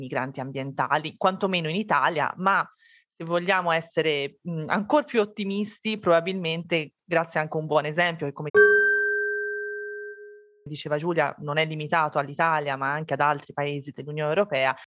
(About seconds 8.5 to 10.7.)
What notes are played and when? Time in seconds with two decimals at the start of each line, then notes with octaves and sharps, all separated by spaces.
8.55 G#4 G6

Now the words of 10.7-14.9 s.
diceva Giulia non è limitato all'Italia, ma anche ad altri paesi dell'Unione Europea,